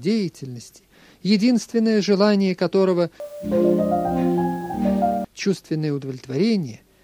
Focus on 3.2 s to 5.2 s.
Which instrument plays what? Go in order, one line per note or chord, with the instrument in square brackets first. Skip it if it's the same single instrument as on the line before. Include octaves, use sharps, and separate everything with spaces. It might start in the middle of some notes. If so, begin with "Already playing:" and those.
Already playing: [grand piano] D5
[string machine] F3 G#3 D4 F4
[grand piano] C5
D5
D#5
F5
[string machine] F3 C4 F4 [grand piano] G5
[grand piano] G#5
G#5
[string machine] G3 A#3 D#4 [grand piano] G5
[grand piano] D5
F5